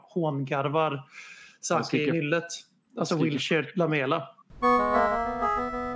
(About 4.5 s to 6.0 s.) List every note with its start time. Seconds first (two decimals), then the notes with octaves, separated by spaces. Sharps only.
4.62 B3 C#6
4.78 G#3
4.94 A#3 E5
5.10 A#3
5.25 B3
5.41 G#4
5.57 B3
5.72 B3